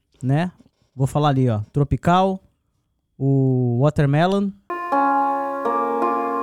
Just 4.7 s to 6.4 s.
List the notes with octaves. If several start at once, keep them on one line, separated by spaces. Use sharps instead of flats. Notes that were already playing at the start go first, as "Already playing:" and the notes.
Already playing: F4
C#4
A#3
F4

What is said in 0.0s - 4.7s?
né? Vou falar ali, ó. Tropical, o Watermelon,